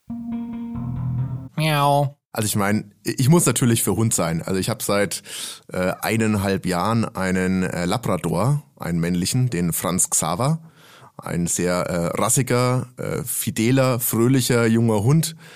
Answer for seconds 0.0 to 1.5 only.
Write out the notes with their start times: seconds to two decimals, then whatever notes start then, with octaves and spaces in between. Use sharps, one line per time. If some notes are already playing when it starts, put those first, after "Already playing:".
0.10 A#3
0.32 A#3
0.53 A#3
0.74 E1
0.96 E1
1.18 C3